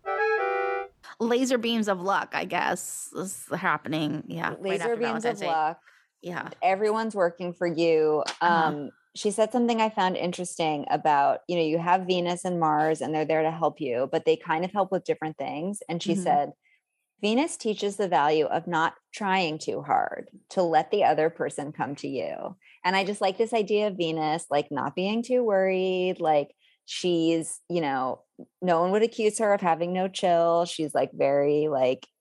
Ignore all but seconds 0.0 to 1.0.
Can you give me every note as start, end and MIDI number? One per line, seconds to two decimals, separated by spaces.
0.06 0.17 67
0.06 0.17 69
0.06 0.17 74
0.06 0.17 76
0.06 0.17 78
0.06 0.17 79
0.18 0.37 69
0.18 0.37 80
0.38 0.82 66
0.38 0.82 67
0.38 0.82 71
0.38 0.82 76
0.38 0.82 77
0.38 0.82 79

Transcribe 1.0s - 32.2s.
laser beams of luck, I guess, is happening. Yeah. Laser after beams of luck. Yeah. Everyone's working for you. Uh-huh. Um, she said something I found interesting about, you know, you have Venus and Mars and they're there to help you, but they kind of help with different things. And she Mhm. said, Venus teaches the value of not trying too hard to let the other person come to you. And I just like this idea of Venus, like not being too worried, like she's, you know, no one would accuse her of having no chill. She's like very like,